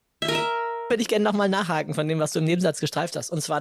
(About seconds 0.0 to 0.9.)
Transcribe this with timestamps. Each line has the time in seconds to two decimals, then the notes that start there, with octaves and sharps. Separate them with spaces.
0.22 E5
0.28 A#4
0.35 E5